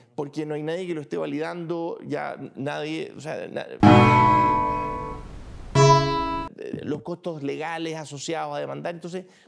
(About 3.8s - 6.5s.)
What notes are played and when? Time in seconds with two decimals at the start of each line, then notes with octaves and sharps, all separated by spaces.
3.83 G#2 B2 D3 A3 B3
5.75 C#3 E4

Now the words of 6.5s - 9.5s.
los costos legales asociados a demandar. Entonces,